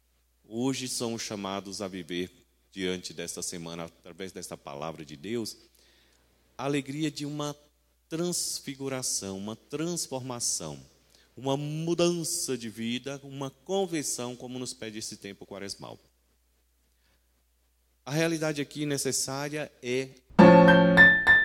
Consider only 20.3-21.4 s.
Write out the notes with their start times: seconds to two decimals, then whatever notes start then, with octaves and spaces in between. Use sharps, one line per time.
20.39 A2 F3 C#4 A5
20.68 G6
20.97 A6
21.27 A6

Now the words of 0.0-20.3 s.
Hoje somos chamados a viver diante desta semana, através desta palavra de Deus, a alegria de uma transfiguração, uma transformação, uma mudança de vida, uma conversão, como nos pede esse tempo quaresmal. A realidade aqui necessária é